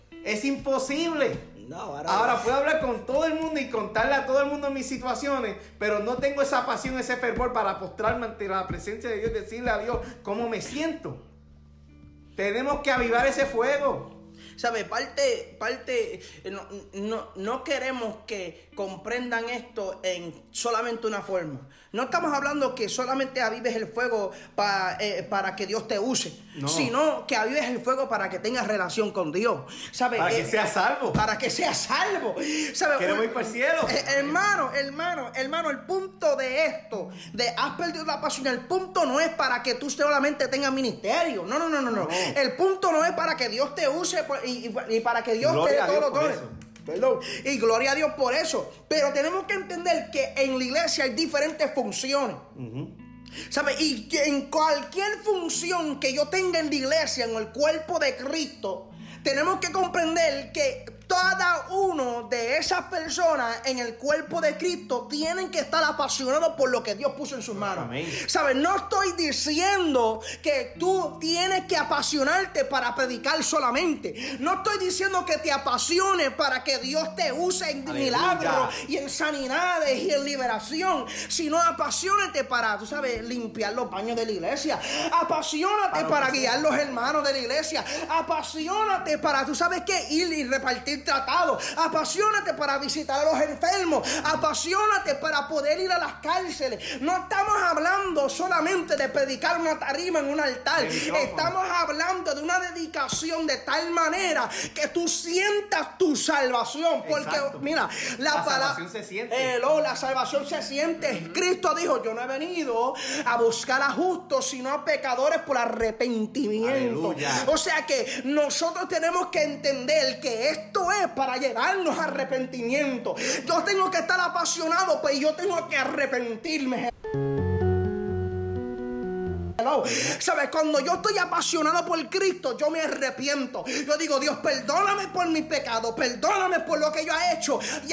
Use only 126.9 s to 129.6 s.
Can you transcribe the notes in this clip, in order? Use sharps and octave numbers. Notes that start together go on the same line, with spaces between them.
A4
C#3 G#4
F#2 A4
F#2 F#4
G#3
F#2
F#2
B3
B3
F#3
F2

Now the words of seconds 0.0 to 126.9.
Es imposible. Ahora- Ahora puedo hablar con todo el mundo y contarle a todo el mundo mis situaciones, pero no tengo esa pasión, ese fervor para postrarme ante la presencia de Dios y decirle a Dios cómo me siento. Tenemos que avivar ese fuego. ¿Sabe? Parte, parte, no, no, no queremos que comprendan esto en solamente una forma. No estamos hablando que solamente avives el fuego pa- eh, para que Dios te use, No. sino que avives el fuego para que tengas relación con Dios. ¿Sabe? Para que Eh, seas salvo. Para que seas salvo. ¿Sabe? Queremos ir para el cielo. Eh, hermano, hermano, hermano, el punto de esto, de has perdido la pasión, el punto no es para que tú solamente tengas ministerio. No, no, no, no, no. No. El punto no es para que Dios te use por- y, y- y para que Dios Gloria te dé todos los dones. Perdón. Y gloria a Dios por eso. Pero tenemos que entender que en la iglesia hay diferentes funciones. ¿Sabes? Y que en cualquier función que yo tenga en la iglesia, en el cuerpo de Cristo, tenemos que comprender que cada uno de esas personas en el cuerpo de Cristo tienen que estar apasionados por lo que Dios puso en sus manos. Amén. ¿Sabes? No estoy diciendo que tú tienes que apasionarte para predicar solamente. No estoy diciendo que te apasiones para que Dios te use en milagros y en sanidades y en liberación, sino apasionate para, tú sabes, limpiar los baños de la iglesia. Apasionate Para que guiar los hermanos de la iglesia. Apasionate para, tú sabes qué, ir y repartir tratados. Apasionate para visitar a los enfermos. Apasionate para poder ir a las cárceles. No estamos hablando solamente de predicar una tarima en un altar. Estamos hablando de una dedicación de tal manera que tú sientas tu salvación. Porque, Exacto. mira, la, La palabra. salvación se siente. La salvación se siente. Cristo dijo: Yo no he venido a buscar a justos, sino a pecadores por arrepentimiento. Aleluya. O sea que nosotros tenemos que entender que esto para llevarnos a arrepentimiento. Yo tengo que estar apasionado, pues yo tengo que arrepentirme.